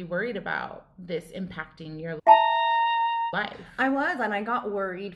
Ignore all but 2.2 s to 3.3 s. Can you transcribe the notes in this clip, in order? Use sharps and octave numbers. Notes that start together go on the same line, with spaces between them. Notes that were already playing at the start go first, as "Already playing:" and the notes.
E5 A5 A#5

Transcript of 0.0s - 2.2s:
worried about this impacting your